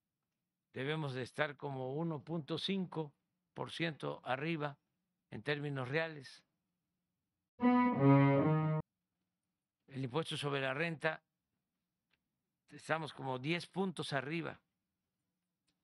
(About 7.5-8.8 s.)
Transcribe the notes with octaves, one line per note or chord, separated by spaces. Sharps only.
B3
C#3
D#3